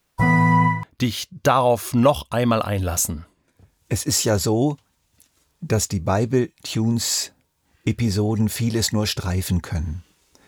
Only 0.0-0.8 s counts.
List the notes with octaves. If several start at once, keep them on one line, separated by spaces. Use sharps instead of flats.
A2 E3 B3 B5